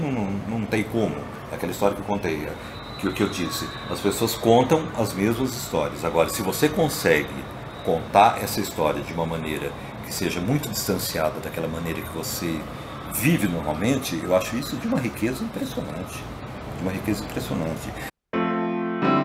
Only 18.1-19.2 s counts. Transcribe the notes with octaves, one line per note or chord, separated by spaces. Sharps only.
F3 A3 C4
D3 G3 C4 E4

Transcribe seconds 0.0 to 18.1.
não, não, não tem como. É aquela história que eu contei, é, que, que eu disse. As pessoas contam as mesmas histórias. Agora, se você consegue contar essa história de uma maneira que seja muito distanciada daquela maneira que você vive normalmente, eu acho isso de uma riqueza impressionante. De uma riqueza impressionante.